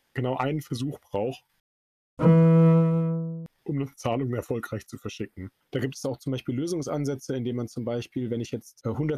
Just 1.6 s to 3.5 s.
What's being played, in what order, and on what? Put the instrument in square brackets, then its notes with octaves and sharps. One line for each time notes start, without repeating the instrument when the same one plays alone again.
[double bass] E3